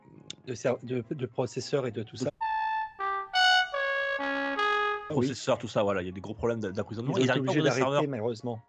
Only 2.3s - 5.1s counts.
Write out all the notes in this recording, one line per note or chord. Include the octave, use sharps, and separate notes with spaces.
A5
G4
F#5
C#5
C#4
G#4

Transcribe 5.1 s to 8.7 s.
oui. processeurs, tout ça. Voilà, il y a des gros problèmes d'a- Ils Ils arrivent obligés ouvrir des serveurs. d'arrêter, malheureusement.